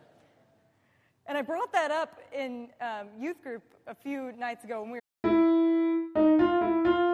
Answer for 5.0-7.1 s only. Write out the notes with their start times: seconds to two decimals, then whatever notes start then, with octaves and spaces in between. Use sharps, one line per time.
5.24 E4
6.15 D#4
6.39 F4
6.61 E4
6.85 F4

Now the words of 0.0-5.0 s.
And I brought that up in um, youth group a few nights ago when we